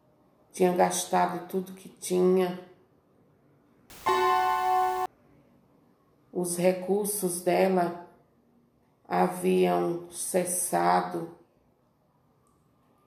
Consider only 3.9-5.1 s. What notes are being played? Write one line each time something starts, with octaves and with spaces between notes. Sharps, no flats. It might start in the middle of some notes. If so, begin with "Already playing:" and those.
F#4 F#5 A5 C6